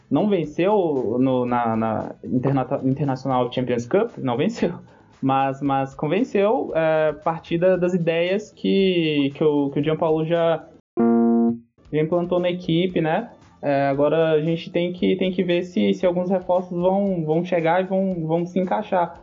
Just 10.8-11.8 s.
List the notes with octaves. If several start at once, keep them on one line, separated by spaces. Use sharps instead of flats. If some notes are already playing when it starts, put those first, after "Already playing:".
A#3 F4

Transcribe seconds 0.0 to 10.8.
Não venceu no, na, na Interna Internacional Champions Cup, não venceu mas, mas convenceu é, a partir das ideias que, que, o, que o Gianpaolo já,